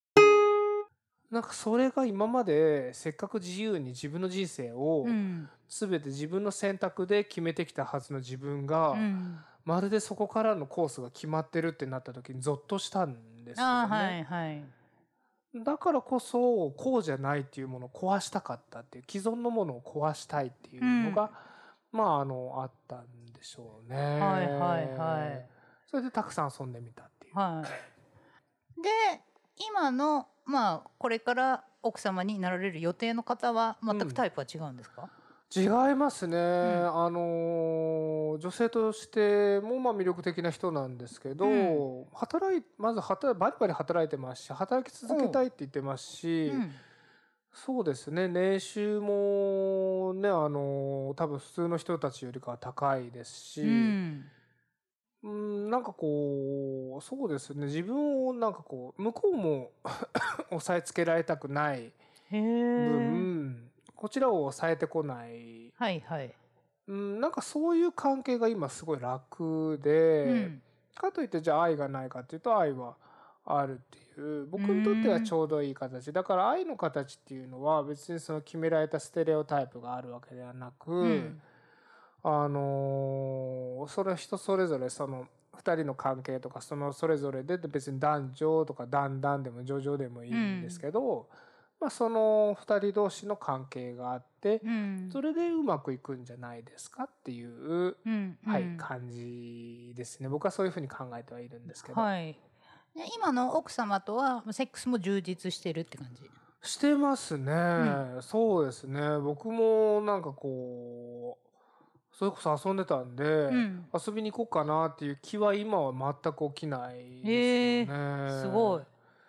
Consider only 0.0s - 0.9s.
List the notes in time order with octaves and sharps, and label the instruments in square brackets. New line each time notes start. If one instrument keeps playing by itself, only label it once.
[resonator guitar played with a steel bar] G#4